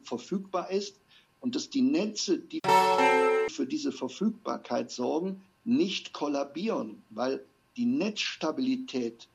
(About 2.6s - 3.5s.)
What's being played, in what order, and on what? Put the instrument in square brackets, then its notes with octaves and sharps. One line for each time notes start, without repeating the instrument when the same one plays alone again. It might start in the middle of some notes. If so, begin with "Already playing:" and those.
[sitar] F#3 A4
[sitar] C4 [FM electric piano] A4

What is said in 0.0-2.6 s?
verfügbar ist und dass die Netze, die